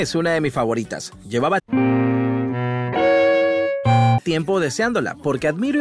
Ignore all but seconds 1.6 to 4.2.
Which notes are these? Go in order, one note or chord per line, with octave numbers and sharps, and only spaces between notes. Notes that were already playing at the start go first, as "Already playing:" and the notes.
A#2 C4 G4
B2
E4 A#4 C#5 F#5
A#2 C5 G5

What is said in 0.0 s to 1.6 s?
es una de mis favoritas. Llevaba